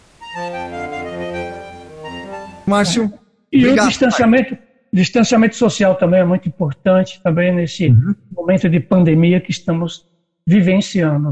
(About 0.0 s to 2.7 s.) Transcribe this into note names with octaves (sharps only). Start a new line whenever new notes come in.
A#5
F3 A5
F2 G5
D3 F5
F2 F5
F3 D#5
D#5
F2 G5
G3
F2
D#3
F2 A#5
G3
A5
F2